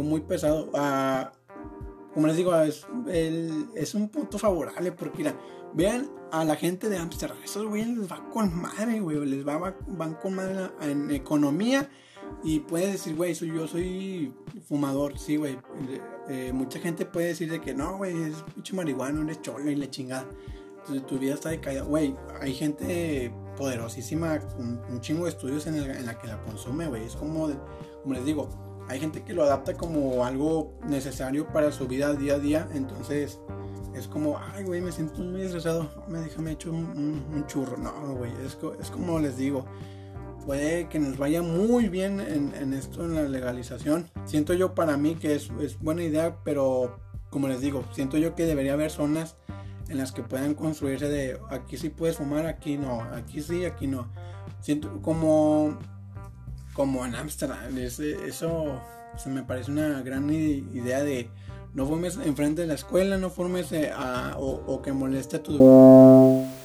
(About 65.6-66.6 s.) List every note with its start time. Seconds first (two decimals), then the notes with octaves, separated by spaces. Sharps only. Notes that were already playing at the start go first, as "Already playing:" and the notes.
Already playing: C3